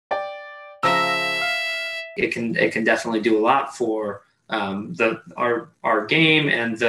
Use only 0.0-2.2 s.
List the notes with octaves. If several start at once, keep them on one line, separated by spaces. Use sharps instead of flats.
D5 G5
C#3 F3 E5 A#5 E6 A#6
F5